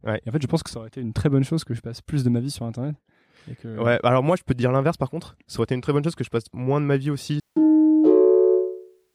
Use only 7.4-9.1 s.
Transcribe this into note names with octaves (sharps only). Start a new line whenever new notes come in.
D#4
F#4 A4 C#5 E5